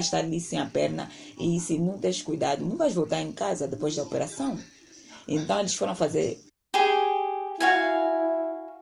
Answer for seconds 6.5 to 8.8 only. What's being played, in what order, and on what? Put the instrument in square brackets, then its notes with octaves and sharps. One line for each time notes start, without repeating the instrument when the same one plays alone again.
[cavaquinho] G4 G#4
[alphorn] E4 [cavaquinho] F#4 F5 G#5